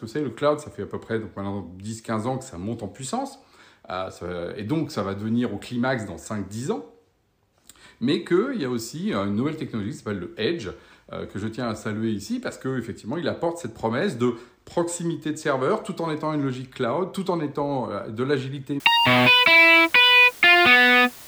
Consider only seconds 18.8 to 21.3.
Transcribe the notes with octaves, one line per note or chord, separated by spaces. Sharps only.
A#5
B2
B4
E4
B4
F4
B3